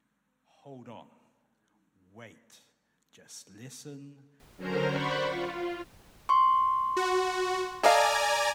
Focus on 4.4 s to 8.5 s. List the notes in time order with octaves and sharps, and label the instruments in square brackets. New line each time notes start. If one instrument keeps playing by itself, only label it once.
[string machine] D3 F#3 C#4 A#4 C5 A#5
C5 D5 F#5 B5 C#6
F4
[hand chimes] C6 C#6
[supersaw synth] F#4
[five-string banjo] A4 D#5 F5 [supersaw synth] D5 G#5 A#5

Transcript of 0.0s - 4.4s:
hold on wait. Just listen